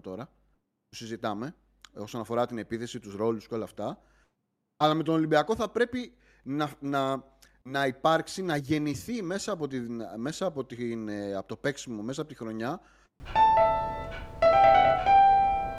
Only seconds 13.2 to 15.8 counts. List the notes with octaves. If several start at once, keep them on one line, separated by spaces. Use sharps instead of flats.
A5
E5
E5
G5
E5
F#5
E5
G5